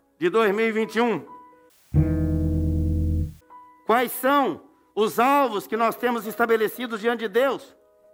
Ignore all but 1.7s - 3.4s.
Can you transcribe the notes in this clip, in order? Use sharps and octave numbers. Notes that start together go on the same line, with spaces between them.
E1 D#3 E3